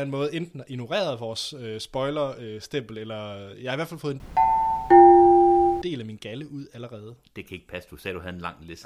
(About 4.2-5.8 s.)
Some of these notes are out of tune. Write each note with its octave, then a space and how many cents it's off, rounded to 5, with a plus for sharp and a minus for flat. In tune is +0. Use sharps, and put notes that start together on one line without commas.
F#5 +40 A5 +20
F4 +0 G5 +20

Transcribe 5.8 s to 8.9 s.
del af min galle ud allerede. Det kan ikke passe. Du sagde, du havde en lang liste.